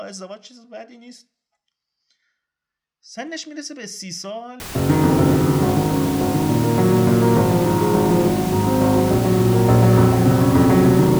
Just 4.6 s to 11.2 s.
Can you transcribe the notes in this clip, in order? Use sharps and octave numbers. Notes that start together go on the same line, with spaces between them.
F#1
D#3
F2
F#1
F#1
D#3
G#1
D#3
F#2
G#1
G#1
D#3
A#2
A#3
F#3
A#2
A#2
A#3
G#1
F3
G#2
G#3
G#1
F3
G#1
F#3
G#2
C4
G#1
F#3
A#1
F#3
A#2
A#3
A#1
F#3
F2
F#3
C3
C#4
F2
F#3
F1
D#3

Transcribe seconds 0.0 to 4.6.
ازدواج چیز بدی نیست. سنش می‌رسه به سی سال